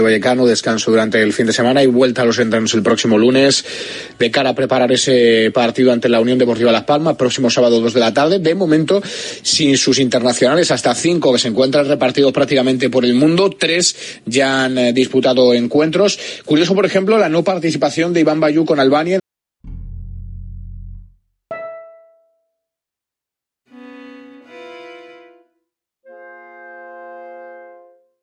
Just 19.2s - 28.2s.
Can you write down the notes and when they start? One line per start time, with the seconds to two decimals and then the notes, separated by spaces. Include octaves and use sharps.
19.64 E1 F2
21.51 E5
23.69 B3 C#4
24.44 E4 F4 B4
26.06 A#3 F4 G#4 C5